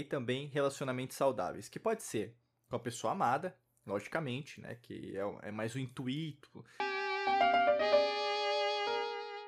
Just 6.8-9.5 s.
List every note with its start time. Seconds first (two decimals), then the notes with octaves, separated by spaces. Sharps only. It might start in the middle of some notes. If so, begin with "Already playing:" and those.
Already playing: G4 G#5
7.27 G5
7.41 F5
7.54 F5
7.67 D5
7.79 G#4 D#5
7.92 D5
8.87 A#4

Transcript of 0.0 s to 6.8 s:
e também relacionamentos saudáveis, que pode ser com a pessoa amada, logicamente, né? que é, é mais o intuito,